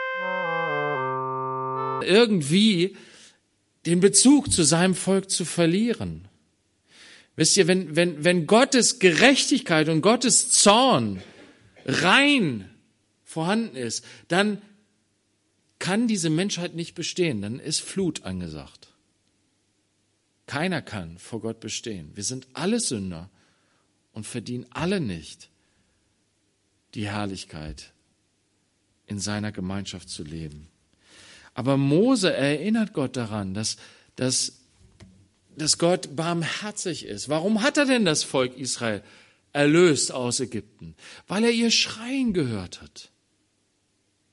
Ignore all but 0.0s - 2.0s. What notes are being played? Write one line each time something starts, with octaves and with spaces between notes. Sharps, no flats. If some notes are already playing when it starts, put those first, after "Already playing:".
Already playing: C5
F#3
E3
D3
C3
A4